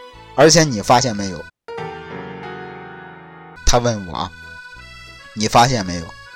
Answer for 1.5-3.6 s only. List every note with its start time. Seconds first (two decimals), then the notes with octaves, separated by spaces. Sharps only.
1.68 A#4
1.77 E2 G4 A4
2.10 C#3 F#3 A#3
2.43 F#4 G#4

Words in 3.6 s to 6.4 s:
他问我啊，你发现没有？